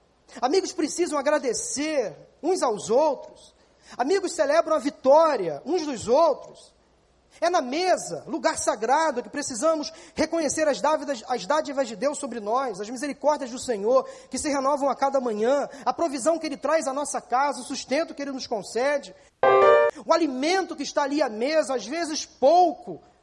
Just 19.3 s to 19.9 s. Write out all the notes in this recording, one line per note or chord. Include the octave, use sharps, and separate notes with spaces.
G4 C5
A#4 D5